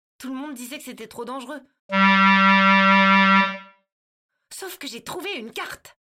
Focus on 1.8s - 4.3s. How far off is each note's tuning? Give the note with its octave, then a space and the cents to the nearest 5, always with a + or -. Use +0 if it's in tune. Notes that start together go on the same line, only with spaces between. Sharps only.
G3 -15